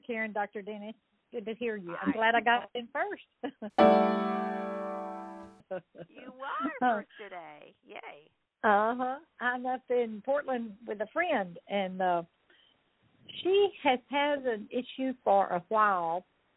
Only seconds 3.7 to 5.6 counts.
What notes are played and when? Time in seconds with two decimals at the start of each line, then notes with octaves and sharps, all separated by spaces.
3.78 G3 A3 E4 D5 F#5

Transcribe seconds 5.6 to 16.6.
You are first today. Yay. Uh huh. I'm up in Portland with a friend, and uh, she has had an issue for a while